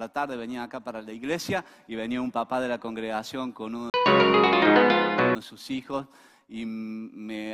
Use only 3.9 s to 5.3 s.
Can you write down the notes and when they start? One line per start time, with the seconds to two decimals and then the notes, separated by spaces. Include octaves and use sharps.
3.94 B4
4.06 C#2 C#3 F#3 C#5
4.20 A#4
4.34 G#4
4.44 F#4
4.53 F4
4.62 G#2 F3 D#4
4.76 B3
4.90 F4
5.18 B2 F#3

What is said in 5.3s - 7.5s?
de sus hijos y me